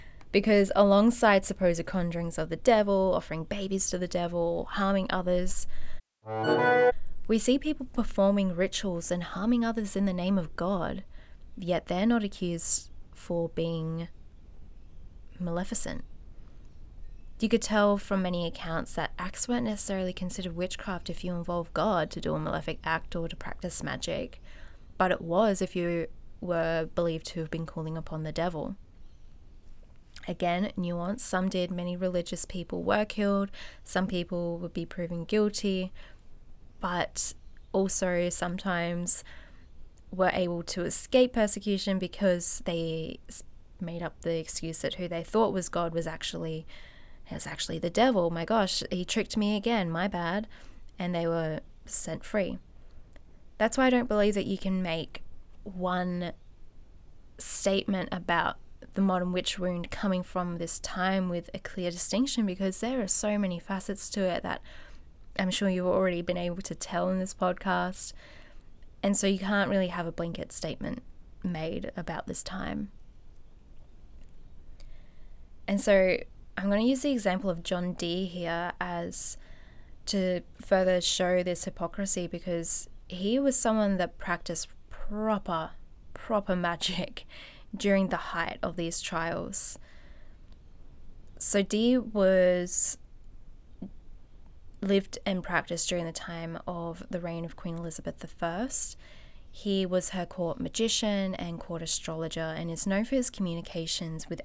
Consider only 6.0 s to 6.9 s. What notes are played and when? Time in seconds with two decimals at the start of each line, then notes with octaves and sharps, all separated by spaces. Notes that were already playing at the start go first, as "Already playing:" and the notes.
6.25 A2
6.44 B2 D#3 F#6
6.58 B3 B4